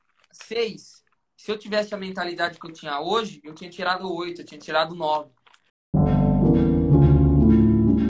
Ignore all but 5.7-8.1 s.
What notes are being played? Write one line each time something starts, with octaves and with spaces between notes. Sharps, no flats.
G1 F2 D3
E2 E3 A#3 C#4
D2 C#3 F3 C#4 F4
A2 F3 A3
A2 G3 C#4